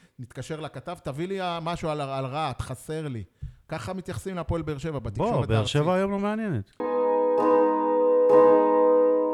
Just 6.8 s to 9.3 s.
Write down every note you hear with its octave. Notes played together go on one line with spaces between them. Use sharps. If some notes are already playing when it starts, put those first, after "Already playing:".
Already playing: G#3 B3 D#4 G#5
G#3 B3 D#4
G#3 B3 D#4